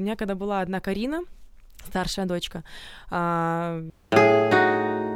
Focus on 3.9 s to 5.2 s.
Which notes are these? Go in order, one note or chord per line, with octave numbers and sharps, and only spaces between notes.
A2 G#4
D#4 F#4